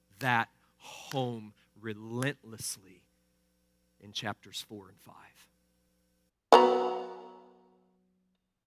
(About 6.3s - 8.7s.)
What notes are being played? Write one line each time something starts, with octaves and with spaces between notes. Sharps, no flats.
F#3 B3 A#5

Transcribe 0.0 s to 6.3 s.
that home relentlessly in chapters 4 and 5.